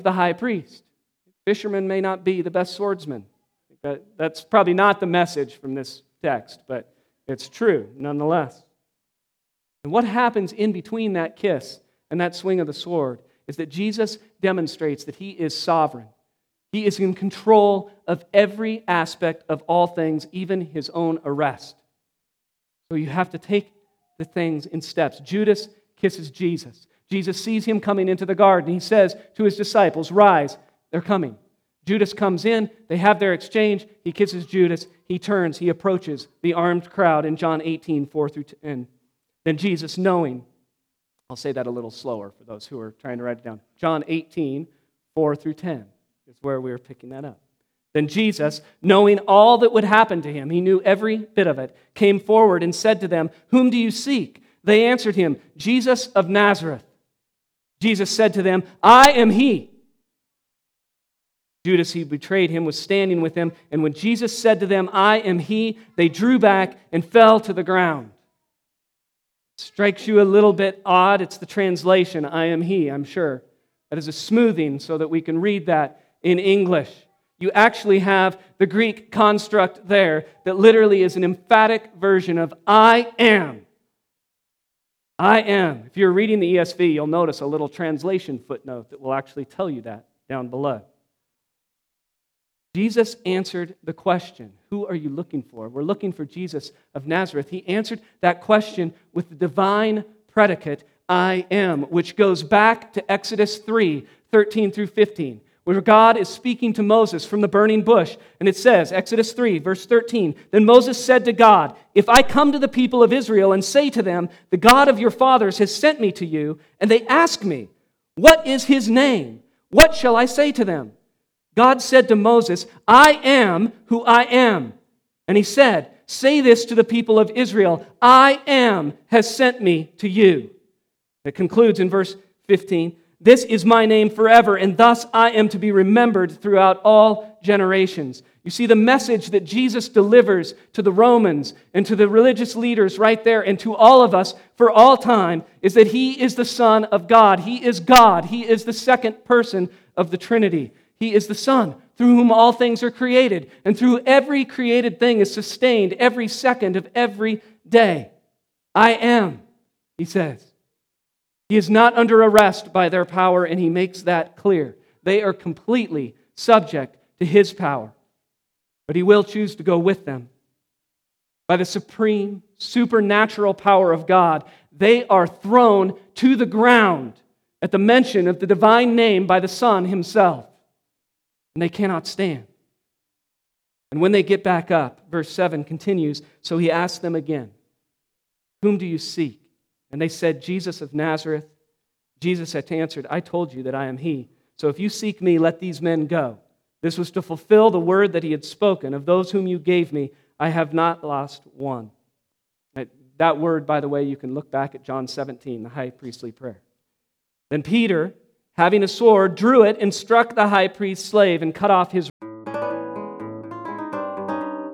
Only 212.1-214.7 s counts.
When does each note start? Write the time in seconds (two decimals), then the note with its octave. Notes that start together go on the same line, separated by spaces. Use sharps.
212.22 A2
212.46 A2 C#4
212.54 D4
212.62 B3 C#4
212.70 E3
212.96 G#3
213.20 A2
213.43 A2
213.51 F4
213.65 G#3 E4
213.78 D#4
213.92 G2 C4 D4
214.17 G2
214.28 C#4 D#4
214.41 G2